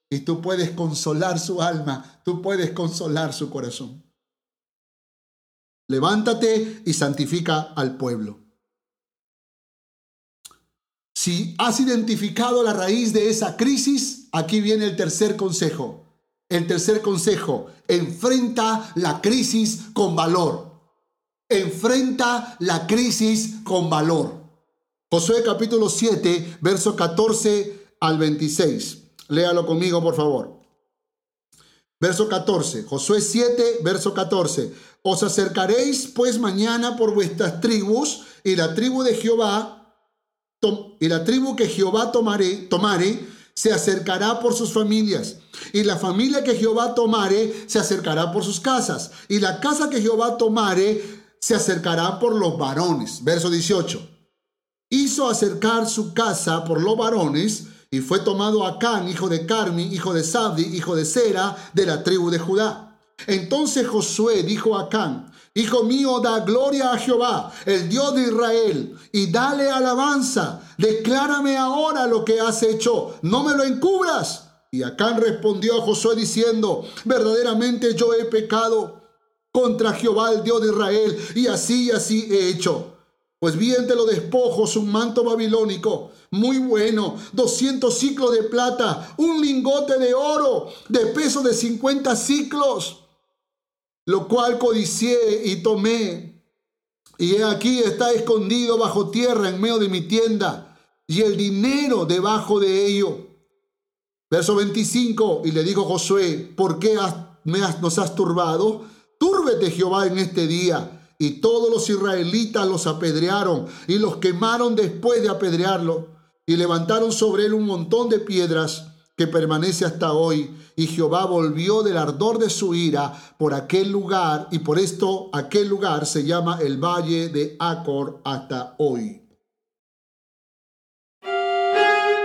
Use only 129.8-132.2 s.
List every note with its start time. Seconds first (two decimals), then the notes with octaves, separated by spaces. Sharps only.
131.23 G4 F5
131.74 G#4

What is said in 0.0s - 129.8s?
Y tú puedes consolar su alma, tú puedes consolar su corazón. Levántate y santifica al pueblo. Si has identificado la raíz de esa crisis, aquí viene el tercer consejo. El tercer consejo, enfrenta la crisis con valor. Enfrenta la crisis con valor. Josué capítulo 7, verso 14 al 26. Léalo conmigo, por favor. Verso 14, Josué 7, verso 14. Os acercaréis pues mañana por vuestras tribus y la tribu de Jehová y la tribu que Jehová tomare, se acercará por sus familias. Y la familia que Jehová tomare se acercará por sus casas. Y la casa que Jehová tomare se acercará por los varones. Verso 18. Hizo acercar su casa por los varones y fue tomado Acán, hijo de Carmi, hijo de Sabdi, hijo de Sera, de la tribu de Judá. Entonces Josué dijo a Acán, Hijo mío, da gloria a Jehová, el Dios de Israel, y dale alabanza. Declárame ahora lo que has hecho, no me lo encubras. Y Acán respondió a Josué diciendo, verdaderamente yo he pecado contra Jehová, el Dios de Israel, y así y así he hecho. Pues bien te lo despojos un manto babilónico, muy bueno, 200 ciclos de plata, un lingote de oro de peso de 50 ciclos lo cual codicié y tomé. Y he aquí está escondido bajo tierra en medio de mi tienda, y el dinero debajo de ello. Verso 25, y le dijo Josué, ¿por qué nos has turbado? Túrbete Jehová en este día. Y todos los israelitas los apedrearon y los quemaron después de apedrearlo. Y levantaron sobre él un montón de piedras que permanece hasta hoy. Y Jehová volvió del ardor de su ira por aquel lugar, y por esto aquel lugar se llama el Valle de Acor hasta hoy.